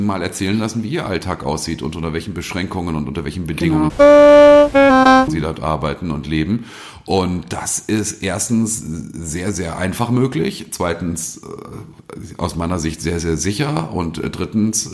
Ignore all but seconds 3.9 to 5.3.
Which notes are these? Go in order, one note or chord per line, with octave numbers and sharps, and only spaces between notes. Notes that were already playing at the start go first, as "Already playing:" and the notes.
D4
C#4
C4
C4